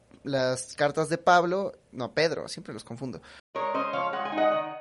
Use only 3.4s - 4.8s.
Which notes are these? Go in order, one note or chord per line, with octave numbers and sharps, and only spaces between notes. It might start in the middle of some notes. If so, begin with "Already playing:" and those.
G#3 A#4 C#5
C#4 C5 D#5
F3 C#5 F5
G#3 F#5
G#5
D#4
D#5 F#5
D#3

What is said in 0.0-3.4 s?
las cartas de Pablo, no, Pedro, siempre los confundo.